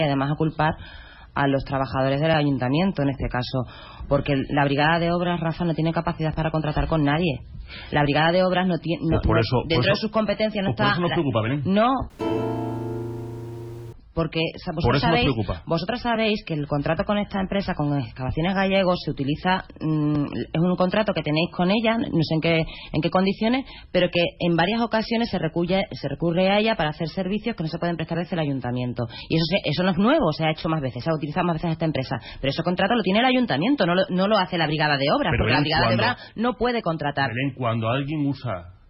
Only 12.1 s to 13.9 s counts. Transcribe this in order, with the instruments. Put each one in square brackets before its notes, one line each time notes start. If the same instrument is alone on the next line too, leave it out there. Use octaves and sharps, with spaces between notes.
[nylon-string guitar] F2 A#2 E4 F4 A4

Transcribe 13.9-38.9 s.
porque vosotros, sabéis, vosotros sabéis que el contrato con esta empresa, con Excavaciones Gallegos, se utiliza, mm, es un contrato que tenéis con ella, no sé en qué, en qué condiciones, pero que en varias ocasiones se recurre, se recurre a ella para hacer servicios que no se pueden prestar desde el ayuntamiento. Y eso, eso no es nuevo, se ha hecho más veces, se ha utilizado más veces esta empresa. Pero ese contrato lo tiene el ayuntamiento, no lo, no lo hace la brigada de obras, porque la brigada de obras no puede contratar. cuando alguien usa